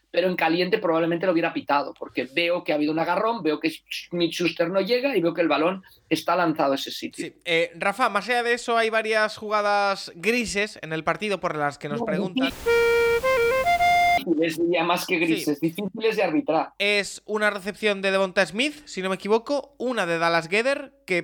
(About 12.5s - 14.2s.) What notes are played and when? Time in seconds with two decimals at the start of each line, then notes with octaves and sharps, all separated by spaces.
12.66 A#4
13.23 C5
13.37 A#4
13.51 C5
13.65 F5
13.79 F5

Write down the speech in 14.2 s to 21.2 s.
Difíciles, diría, más que grises, difíciles de arbitrar. Es una recepción de Devonta Smith, si no me equivoco, una de Dallas Geder, que